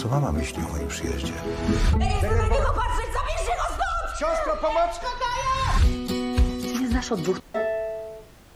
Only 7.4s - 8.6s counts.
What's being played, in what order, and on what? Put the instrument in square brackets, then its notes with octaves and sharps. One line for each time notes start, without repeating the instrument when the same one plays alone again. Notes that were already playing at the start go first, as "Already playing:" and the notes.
[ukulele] A4 E5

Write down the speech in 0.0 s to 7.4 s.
co mama myśli o moim przyjeździe? Siostro, pomoc! Ty nie znasz od dwóch